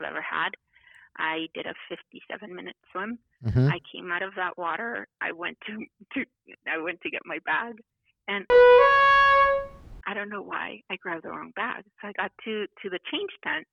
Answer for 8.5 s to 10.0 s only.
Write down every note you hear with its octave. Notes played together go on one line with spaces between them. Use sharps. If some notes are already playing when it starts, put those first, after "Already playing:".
Already playing: B4
C#5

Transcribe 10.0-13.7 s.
I don't know why I grabbed the wrong bag. So I got to to the change tent.